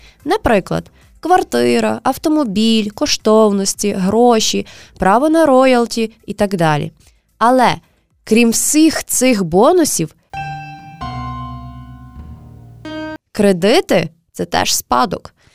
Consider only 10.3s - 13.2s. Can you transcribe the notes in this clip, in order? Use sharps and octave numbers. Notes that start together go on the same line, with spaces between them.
D3 G5 E7
E3
C2 B2 F5 F#5 C6
A#1 D#2
D#4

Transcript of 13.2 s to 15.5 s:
кредити це теж спадок.